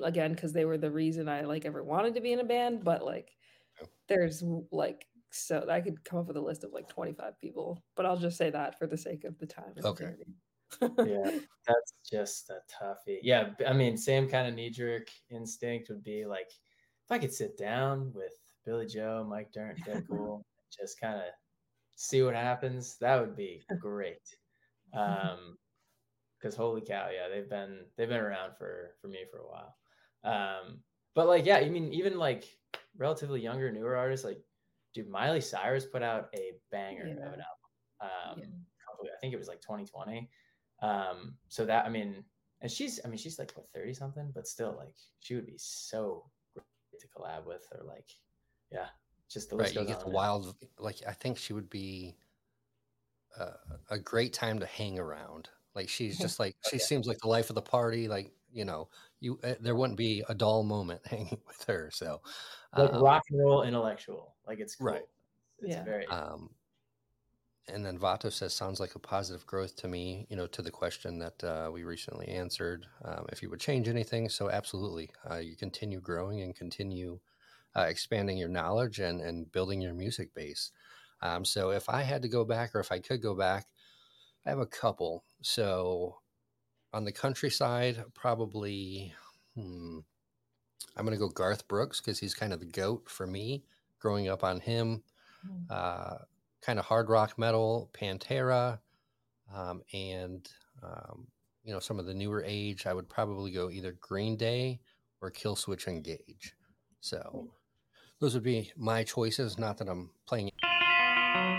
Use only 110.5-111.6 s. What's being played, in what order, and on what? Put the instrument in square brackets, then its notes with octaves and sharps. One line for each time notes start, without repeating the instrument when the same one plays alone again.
[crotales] G7
[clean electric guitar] F4 [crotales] E7 F#7
[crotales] D#7 F7
[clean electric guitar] F4 [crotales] C7
[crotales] B6
[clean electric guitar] B3
F4
F#3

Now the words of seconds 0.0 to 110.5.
again because they were the reason I like ever wanted to be in a band. But like, oh. there's like so I could come up with a list of like 25 people, but I'll just say that for the sake of the time. Okay. yeah, that's just a toughie. Yeah, I mean, same kind of knee jerk instinct would be like if I could sit down with Billie Joe, Mike Dirnt, Tré Cool, just kind of see what happens. That would be great. Um, because holy cow, yeah, they've been they've been around for for me for a while. Um, but like, yeah, I mean, even like relatively younger, newer artists, like, dude, Miley Cyrus put out a banger yeah. of an album. Um, yeah. I think it was like 2020. Um, so that I mean, and she's I mean, she's like what 30 something, but still, like, she would be so great to collab with, or like, yeah, just the right. You get the wild, like, I think she would be. Uh, a great time to hang around like she's just like she seems like the life of the party. Like you know, you uh, there wouldn't be a dull moment hanging with her. So, like um, rock and roll intellectual. Like it's cool. right. It's yeah. very. Um, and then Vato says, sounds like a positive growth to me, you know, to the question that uh, we recently answered. Um, if you would change anything. So, absolutely. Uh, you continue growing and continue uh, expanding your knowledge and, and building your music base. Um, so, if I had to go back or if I could go back, I have a couple. So on the countryside, probably hmm, I'm going to go Garth Brooks because he's kind of the goat for me. Growing up on him, hmm. uh, kind of hard rock metal, Pantera, um, and um, you know, some of the newer age, I would probably go either Green Day or Killswitch Engage. So those would be my choices. Not that I'm playing